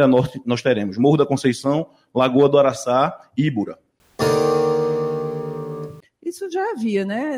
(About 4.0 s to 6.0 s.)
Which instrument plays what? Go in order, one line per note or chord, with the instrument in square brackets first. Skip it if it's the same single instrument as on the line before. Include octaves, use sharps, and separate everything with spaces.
[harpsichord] D#2 D3 D#3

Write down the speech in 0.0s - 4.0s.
norte nós teremos Morro da Conceição, Lagoa do Araçá e Ibura.